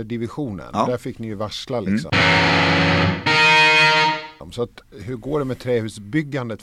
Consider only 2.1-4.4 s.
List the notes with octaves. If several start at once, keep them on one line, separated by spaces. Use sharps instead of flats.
F#2 E3
D#4 A#4